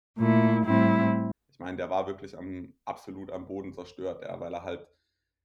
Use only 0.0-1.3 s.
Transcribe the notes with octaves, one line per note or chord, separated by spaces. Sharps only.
A#2 A3 E4
A2 G3 C4 E4